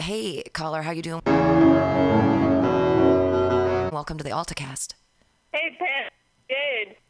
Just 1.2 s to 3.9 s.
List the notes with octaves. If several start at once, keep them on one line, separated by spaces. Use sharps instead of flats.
E2 C#3
F#2
F#2
A2
G2
G2
F#2
E2 B2
F#2
B2
B2
F#3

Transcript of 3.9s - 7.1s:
Welcome to the AltaCast. Hey, Pat. Jade.